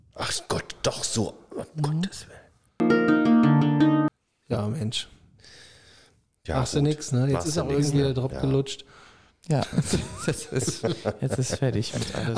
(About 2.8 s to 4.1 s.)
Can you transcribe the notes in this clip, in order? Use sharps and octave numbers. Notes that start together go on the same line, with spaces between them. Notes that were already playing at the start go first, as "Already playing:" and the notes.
Already playing: F3 A#3 D#4
A#4
D#4
A#3
D3
D3
D#4